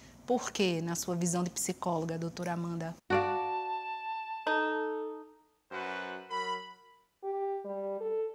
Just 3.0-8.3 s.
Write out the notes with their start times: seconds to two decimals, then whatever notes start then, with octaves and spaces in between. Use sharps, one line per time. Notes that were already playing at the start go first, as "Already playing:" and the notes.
3.10 F#4 D5 F5 A5
4.47 D#4 A4
5.71 F#2 F#4 B4 C5 F#5
6.30 F#3 A#4 B5
7.24 G4
7.65 G3
8.01 A4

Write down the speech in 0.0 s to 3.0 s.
Por quê, na sua visão de psicóloga, doutora Amanda?